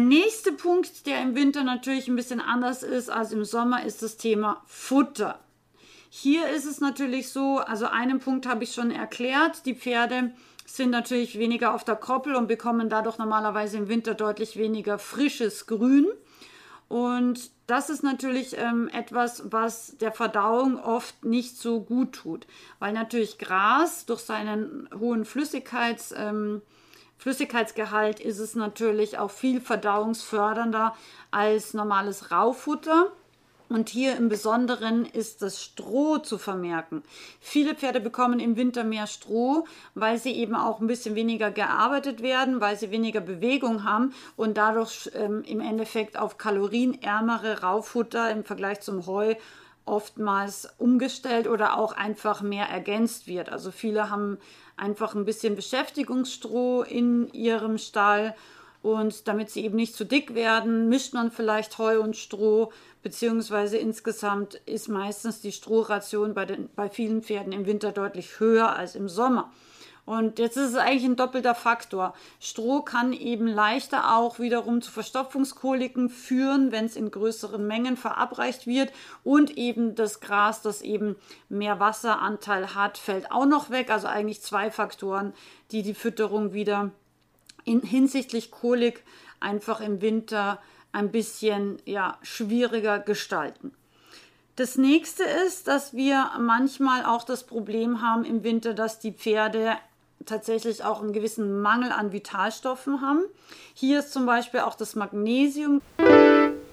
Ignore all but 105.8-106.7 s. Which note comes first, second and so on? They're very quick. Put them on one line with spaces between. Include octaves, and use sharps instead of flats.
E4 G4 B4 D4 A4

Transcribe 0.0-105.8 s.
nächste Punkt, der im Winter natürlich ein bisschen anders ist als im Sommer, ist das Thema Futter. Hier ist es natürlich so, also einen Punkt habe ich schon erklärt, die Pferde sind natürlich weniger auf der Koppel und bekommen dadurch normalerweise im Winter deutlich weniger frisches Grün. Und das ist natürlich ähm, etwas, was der Verdauung oft nicht so gut tut, weil natürlich Gras durch seinen hohen Flüssigkeits, ähm, Flüssigkeitsgehalt ist es natürlich auch viel verdauungsfördernder als normales Raufutter. Und hier im Besonderen ist das Stroh zu vermerken. Viele Pferde bekommen im Winter mehr Stroh, weil sie eben auch ein bisschen weniger gearbeitet werden, weil sie weniger Bewegung haben und dadurch ähm, im Endeffekt auf kalorienärmere Raufutter im Vergleich zum Heu oftmals umgestellt oder auch einfach mehr ergänzt wird. Also viele haben einfach ein bisschen Beschäftigungsstroh in ihrem Stall und damit sie eben nicht zu dick werden, mischt man vielleicht Heu und Stroh, beziehungsweise insgesamt ist meistens die Strohration bei, den, bei vielen Pferden im Winter deutlich höher als im Sommer. Und jetzt ist es eigentlich ein doppelter Faktor. Stroh kann eben leichter auch wiederum zu Verstopfungskoliken führen, wenn es in größeren Mengen verabreicht wird. Und eben das Gras, das eben mehr Wasseranteil hat, fällt auch noch weg. Also eigentlich zwei Faktoren, die die Fütterung wieder in, hinsichtlich Kolik einfach im Winter ein bisschen ja, schwieriger gestalten. Das nächste ist, dass wir manchmal auch das Problem haben im Winter, dass die Pferde tatsächlich auch einen gewissen Mangel an Vitalstoffen haben. Hier ist zum Beispiel auch das Magnesium